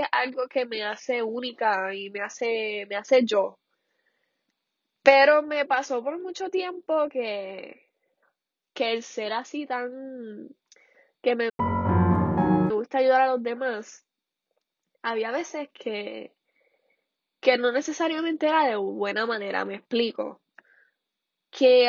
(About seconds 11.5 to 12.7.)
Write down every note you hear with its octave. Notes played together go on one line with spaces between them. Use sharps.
F#1 B5
F#2 F3
D#2
D#3 F#3 G#5